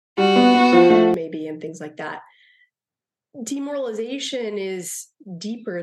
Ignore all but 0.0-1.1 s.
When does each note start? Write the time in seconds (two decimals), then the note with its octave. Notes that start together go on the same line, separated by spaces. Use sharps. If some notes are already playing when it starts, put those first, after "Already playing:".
0.18 G3 F#4
0.36 B3
0.55 B3
0.73 F3
0.90 A3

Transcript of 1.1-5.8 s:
maybe and things like that demoralization is deeper